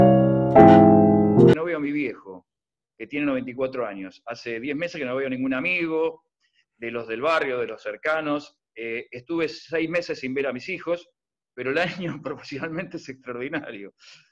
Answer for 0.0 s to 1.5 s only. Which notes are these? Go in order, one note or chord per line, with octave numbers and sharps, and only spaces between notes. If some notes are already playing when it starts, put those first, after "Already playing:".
Already playing: C2 C3 G3 C#5 F5
G#2 E3 G#3 C4 E5 G5
C3 F3 A#3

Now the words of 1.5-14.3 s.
no veo a mi viejo, que tiene 94 años. Hace 10 meses que no veo a ningún amigo de los del barrio, de los cercanos. Eh, estuve 6 meses sin ver a mis hijos, pero el año profesionalmente es extraordinario.